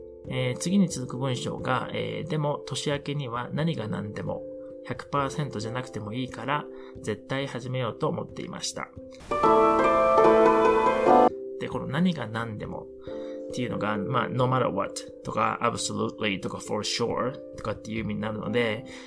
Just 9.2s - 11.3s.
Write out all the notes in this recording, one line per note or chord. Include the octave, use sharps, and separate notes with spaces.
D5
A3 E4 E5
C5
D5
A4
A3 E4 B4
B4
B4
C5
B3 D4 F4 D5